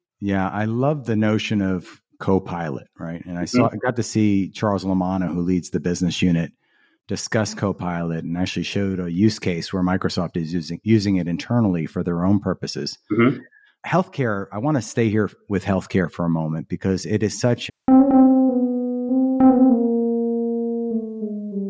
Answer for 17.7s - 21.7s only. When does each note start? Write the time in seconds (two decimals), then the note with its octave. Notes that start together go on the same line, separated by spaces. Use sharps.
17.88 C4
18.00 C#4
18.11 C4
18.49 B3
19.09 C4
19.40 C4
19.50 B3
19.58 C4
19.69 A#3
20.91 A3
21.21 G#3
21.52 G3